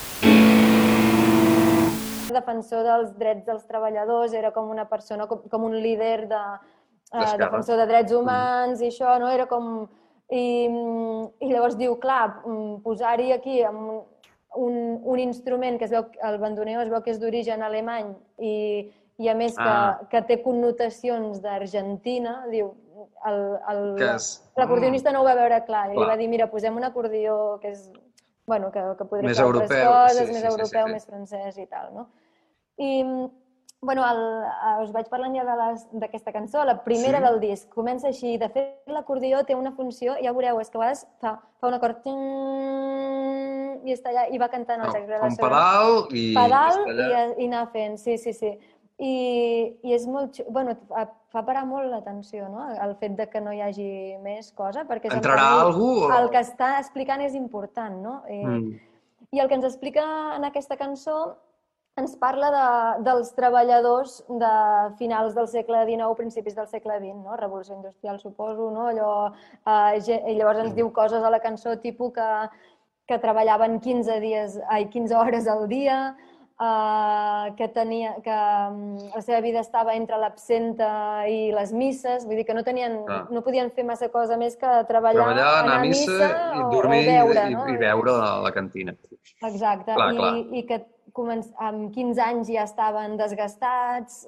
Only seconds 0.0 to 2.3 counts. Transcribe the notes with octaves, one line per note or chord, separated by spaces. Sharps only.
A#2 E3 A3 C#4